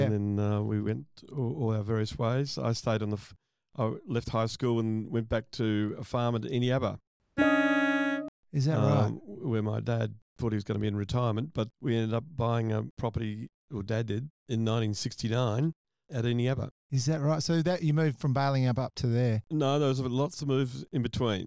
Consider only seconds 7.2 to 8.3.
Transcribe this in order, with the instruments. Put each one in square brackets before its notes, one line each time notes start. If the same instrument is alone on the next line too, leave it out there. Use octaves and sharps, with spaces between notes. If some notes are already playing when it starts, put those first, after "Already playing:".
[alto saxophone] C#4 [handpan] D4 D#5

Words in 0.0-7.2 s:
And then uh, we went all, all our various ways. I stayed on the. F- I left high school and went back to a farm at Eneabba,